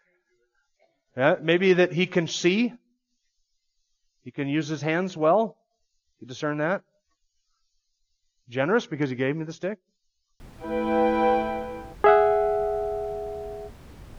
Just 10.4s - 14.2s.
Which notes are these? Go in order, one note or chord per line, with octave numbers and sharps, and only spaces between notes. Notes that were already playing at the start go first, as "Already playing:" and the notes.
A3 E4 B4 G5
G#4 E5 F#5